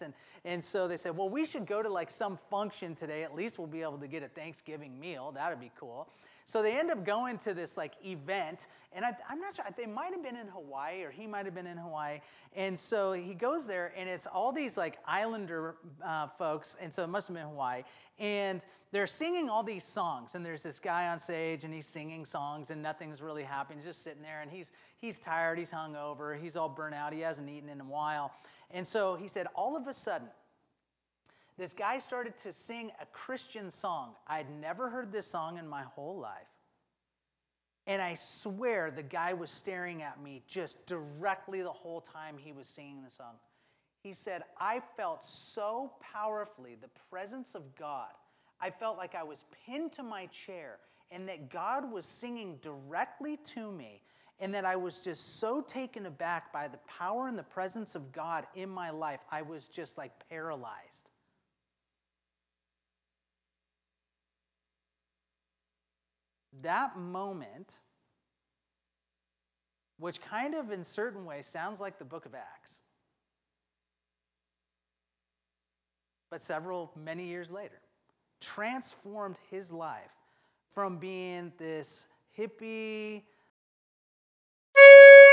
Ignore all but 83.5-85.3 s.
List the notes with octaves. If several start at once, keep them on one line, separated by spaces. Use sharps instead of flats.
C#5